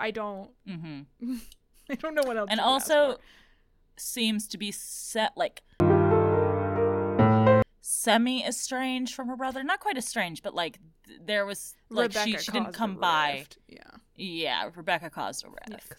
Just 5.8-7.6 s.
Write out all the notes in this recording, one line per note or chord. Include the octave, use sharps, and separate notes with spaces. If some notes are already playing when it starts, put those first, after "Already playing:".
Already playing: G2 D#3 D#4 F4
G4
A4
A#4
A#4
A2
C5